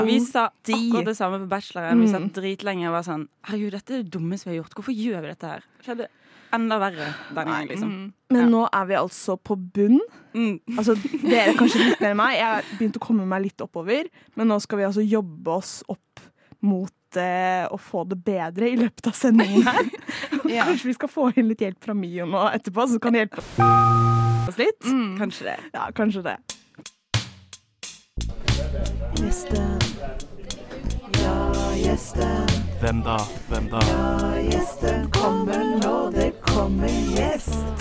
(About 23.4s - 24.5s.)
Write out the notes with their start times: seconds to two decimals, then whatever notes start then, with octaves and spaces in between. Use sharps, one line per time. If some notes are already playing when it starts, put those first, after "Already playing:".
23.58 A#2 G5 D#6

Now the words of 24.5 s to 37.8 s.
oss litt. Mm. Kanskje det. Ja, kanskje det. Gjesten. Ja, gjesten. Hvem da? Hvem da? Ja, gjesten kommer nå, det kommer gjest.